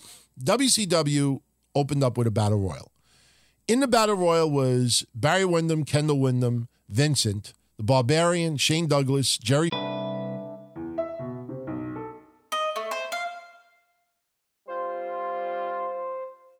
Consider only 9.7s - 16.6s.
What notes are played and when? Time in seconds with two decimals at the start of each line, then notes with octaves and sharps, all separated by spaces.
9.72 C2 D3 B4 E5 G#5
10.76 E2
10.98 E5
11.19 B2
11.49 C3
11.67 B1
11.96 A4
12.52 D#5
12.76 A3
12.91 C5
13.12 F5
14.67 G3 C4 F4 C5